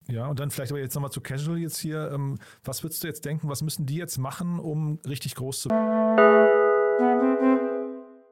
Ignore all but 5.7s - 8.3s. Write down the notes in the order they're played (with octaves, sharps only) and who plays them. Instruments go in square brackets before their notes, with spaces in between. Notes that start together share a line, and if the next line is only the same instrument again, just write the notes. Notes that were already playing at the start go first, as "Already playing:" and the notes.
Already playing: [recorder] A3 [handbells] B4 E5
[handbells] G#4 B4 E5
[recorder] B3
C4
C4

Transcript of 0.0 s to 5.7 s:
Ja, und dann vielleicht aber jetzt nochmal zu Casual jetzt hier. Ähm, was würdest du jetzt denken, was müssen die jetzt machen, um richtig groß zu